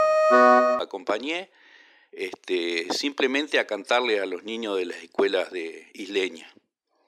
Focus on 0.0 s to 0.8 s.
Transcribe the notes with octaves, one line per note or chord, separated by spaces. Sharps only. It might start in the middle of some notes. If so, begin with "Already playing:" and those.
Already playing: D#5
B3 F#4